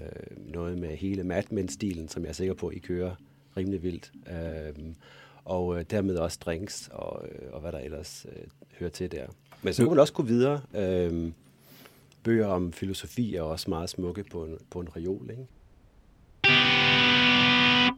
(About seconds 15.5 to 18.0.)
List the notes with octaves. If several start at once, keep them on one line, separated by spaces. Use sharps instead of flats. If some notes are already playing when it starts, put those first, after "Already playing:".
B3 G4